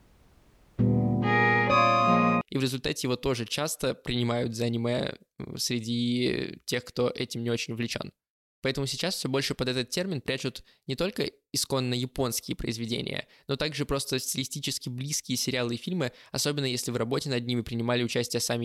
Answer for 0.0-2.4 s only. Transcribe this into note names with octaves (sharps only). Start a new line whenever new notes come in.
D2 A#2 G3 B3
G#4 A#4
F4 C#5 D5 D#6
F3 G#3 A#3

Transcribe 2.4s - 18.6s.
И в результате его тоже часто принимают за аниме среди тех, кто этим не очень увлечен. Поэтому сейчас все больше под этот термин прячут не только исконно японские произведения, но также просто стилистически близкие сериалы и фильмы, особенно если в работе над ними принимали участие сами